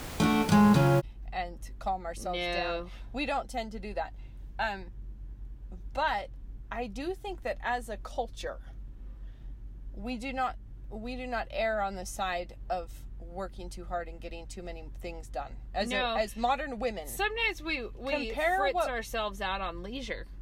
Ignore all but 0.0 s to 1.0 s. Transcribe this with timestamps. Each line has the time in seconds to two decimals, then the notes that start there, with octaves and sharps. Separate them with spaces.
0.20 A3 D4 F#4
0.49 A2 G#3
0.74 C#3 F#3 C#4 F4